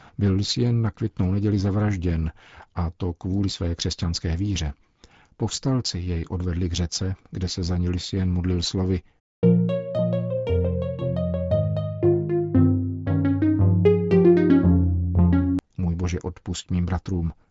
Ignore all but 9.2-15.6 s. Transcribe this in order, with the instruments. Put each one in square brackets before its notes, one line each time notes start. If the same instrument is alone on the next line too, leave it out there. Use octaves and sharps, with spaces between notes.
[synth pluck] A#2 F3 A#4
C#5
A#2 F3 D#5
C#5
C5
F2 C3 F3 A#4
C5
C#5
F2 C3 F3 C#5
D#5
C#5
G#2 D#5
D#3
D#5
G#2 D#3 F4
F4
G2 D#3 C4
G2 C#4
D#3
C#4
D#4
G2 F3
G#4
G2 F3 G4
F4
D#4
C#4
F2 C#3 F3
F2 C#3 F3
C#4